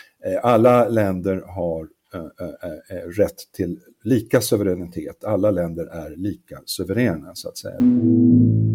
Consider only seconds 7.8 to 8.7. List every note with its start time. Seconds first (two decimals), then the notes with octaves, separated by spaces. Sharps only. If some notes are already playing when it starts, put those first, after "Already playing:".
Already playing: B2
7.97 A2 B3
8.30 A1